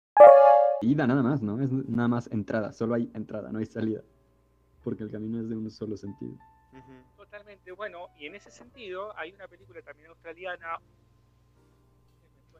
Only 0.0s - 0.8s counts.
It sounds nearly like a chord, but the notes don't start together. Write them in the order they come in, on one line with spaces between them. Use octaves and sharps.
G#5 D5 F5 C#5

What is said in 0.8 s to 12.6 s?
ida nada más, ¿no? Es nada más entrada, solo hay entrada, no hay salida. Porque el camino es de un solo sentido. Totalmente bueno, y en ese sentido hay una película también australiana, que me fue